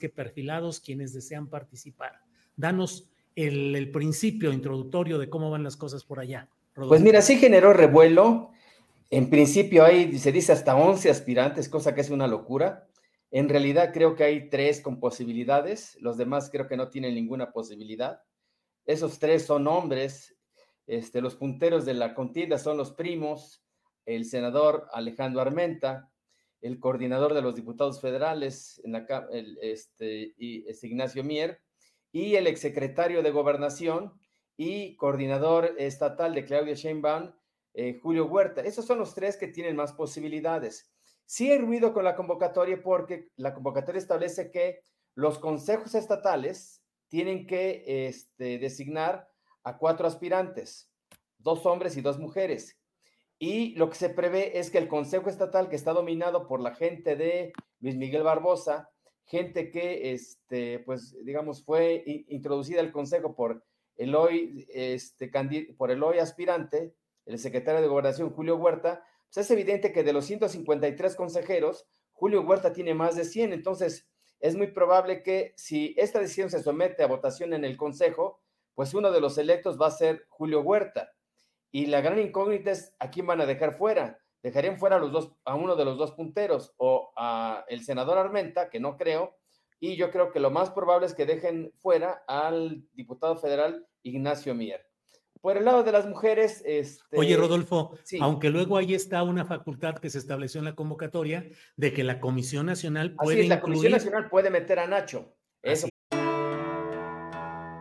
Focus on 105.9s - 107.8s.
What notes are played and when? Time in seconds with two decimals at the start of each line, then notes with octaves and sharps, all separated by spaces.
106.12 D3 E4
106.52 E2
106.92 E2
107.32 E2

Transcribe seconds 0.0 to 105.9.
que perfilados quienes desean participar? Danos el, el principio introductorio de cómo van las cosas por allá. Pues mira, sí generó revuelo. En principio hay, se dice hasta 11 aspirantes, cosa que es una locura. En realidad creo que hay tres con posibilidades, los demás creo que no tienen ninguna posibilidad. Esos tres son hombres, este, los punteros de la contienda son los primos, el senador Alejandro Armenta, el coordinador de los diputados federales, en la, el, este, y, es Ignacio Mier, y el exsecretario de Gobernación y coordinador estatal de Claudia Sheinbaum, eh, Julio Huerta. Esos son los tres que tienen más posibilidades. Sí hay ruido con la convocatoria porque la convocatoria establece que los consejos estatales tienen que este, designar a cuatro aspirantes, dos hombres y dos mujeres. Y lo que se prevé es que el Consejo Estatal, que está dominado por la gente de Luis Miguel Barbosa, gente que, este, pues, digamos, fue introducida al Consejo por el hoy, este, por el hoy aspirante, el secretario de Gobernación, Julio Huerta, pues es evidente que de los 153 consejeros, Julio Huerta tiene más de 100, entonces es muy probable que si esta decisión se somete a votación en el Consejo, pues uno de los electos va a ser Julio Huerta. Y la gran incógnita es a quién van a dejar fuera. Dejarían fuera a, los dos, a uno de los dos punteros o a el senador Armenta, que no creo, y yo creo que lo más probable es que dejen fuera al diputado federal Ignacio Mier. Por el lado de las mujeres, este... Oye, Rodolfo, aunque luego ahí está una facultad que se estableció en la convocatoria de que la Comisión Nacional puede Así la Comisión Nacional puede meter a Nacho. Eso